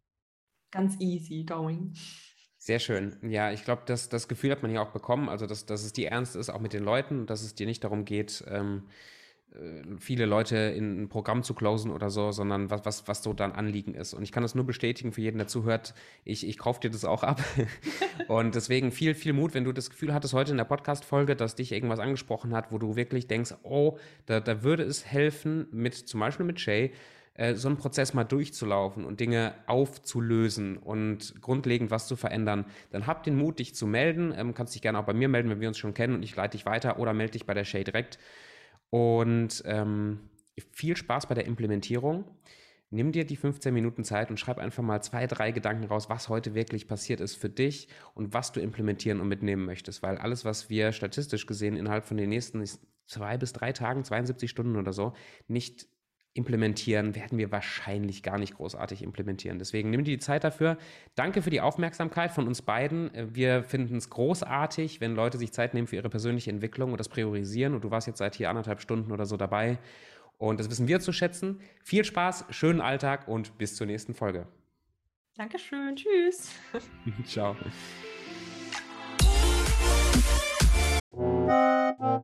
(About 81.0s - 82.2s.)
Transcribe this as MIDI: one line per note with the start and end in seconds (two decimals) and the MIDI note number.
81.14 81.48 41
81.14 81.48 47
81.48 81.89 60
81.48 81.89 75
81.48 81.89 78
82.01 82.15 46
82.01 82.15 60